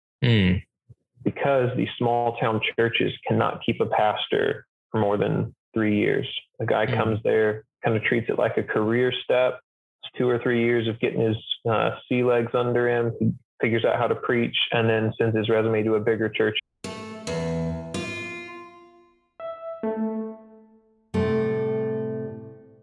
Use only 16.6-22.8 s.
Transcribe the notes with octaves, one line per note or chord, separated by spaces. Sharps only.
A3
E2
F4
E5
A3
A2 C3 G3 A3